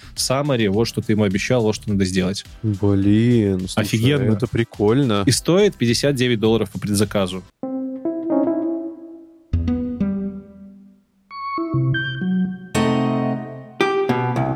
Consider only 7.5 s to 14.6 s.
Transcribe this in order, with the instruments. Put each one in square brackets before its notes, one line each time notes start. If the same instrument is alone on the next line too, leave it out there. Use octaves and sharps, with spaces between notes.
[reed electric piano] C4
E4
C4 C#4 D#4
E4
[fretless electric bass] E2
B3
G3
[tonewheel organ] C#6
E4
C3
G6
F#3
[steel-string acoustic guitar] C3 A3 D#4 D#5 F#5
[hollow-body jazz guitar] G4
B2
C2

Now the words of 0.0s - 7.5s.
summary, вот что ты ему обещал, вот что надо сделать. Блин, слушай, Офигенно. это прикольно. И стоит 59 долларов по предзаказу.